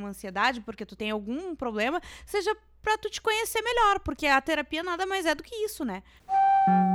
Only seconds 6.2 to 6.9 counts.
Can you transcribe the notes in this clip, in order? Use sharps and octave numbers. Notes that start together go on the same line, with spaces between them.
G5
F#3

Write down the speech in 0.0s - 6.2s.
uma ansiedade, porque tu tem algum problema, seja para tu te conhecer melhor, porque a terapia nada mais é do que isso, né?